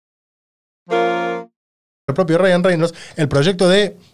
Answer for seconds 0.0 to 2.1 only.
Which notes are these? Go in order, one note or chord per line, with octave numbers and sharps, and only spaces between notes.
F3 A#3 C#4 F4 A#4